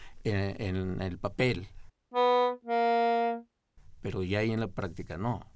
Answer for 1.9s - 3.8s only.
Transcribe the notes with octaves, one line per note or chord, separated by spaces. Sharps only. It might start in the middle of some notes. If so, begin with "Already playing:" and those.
B3
A#3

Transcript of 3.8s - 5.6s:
pero ya ahí en la práctica no.